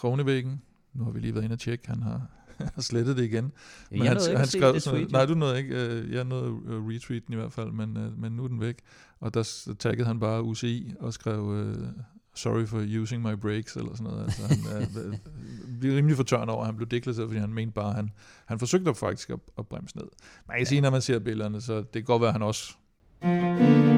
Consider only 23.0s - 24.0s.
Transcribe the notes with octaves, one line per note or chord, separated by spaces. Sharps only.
F3
D3 A#3 B3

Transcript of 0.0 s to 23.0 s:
Rovnevæggen. Nu har vi lige været inde og tjekke, han har har slettet det igen. Men jeg han, han skrev det tweet, nej, du nåede ikke. Øh, jeg nåede uh, retweet den i hvert fald, men, uh, men nu er den væk. Og der taggede han bare UCI og skrev uh, sorry for using my brakes, eller sådan noget. Altså, han er, bliver rimelig fortørnet over, at han blev deklasseret, fordi han mente bare, at han, han forsøgte faktisk at, at bremse ned. Man kan ja. sige, når man ser billederne, så det kan godt være, at han også